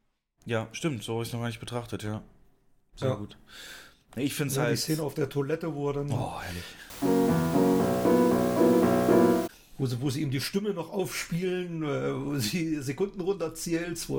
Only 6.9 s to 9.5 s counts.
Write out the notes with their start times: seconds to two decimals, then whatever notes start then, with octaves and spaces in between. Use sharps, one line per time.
7.02 C#3 F#3 A#3
7.28 E2
7.53 C#3 F#3 A#3
7.79 B1
8.05 A#2 F#3 B3 E4
8.31 B1
8.56 A#2 F#3 B3 E4
8.82 B1
9.08 A#2 F#3 B3 E4